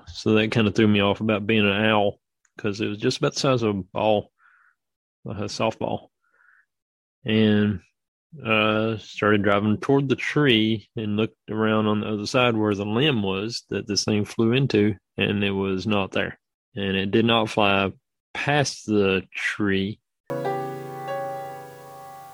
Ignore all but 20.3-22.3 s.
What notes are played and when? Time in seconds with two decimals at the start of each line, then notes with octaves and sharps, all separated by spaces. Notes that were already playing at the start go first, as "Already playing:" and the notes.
Already playing: C#3 E3 B3 C#5
20.45 G4
21.08 C#5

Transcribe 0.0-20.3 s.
So that kind of threw me off about being an owl because it was just about the size of a ball, like a softball. And uh, started driving toward the tree and looked around on the other side where the limb was that this thing flew into, and it was not there. And it did not fly past the tree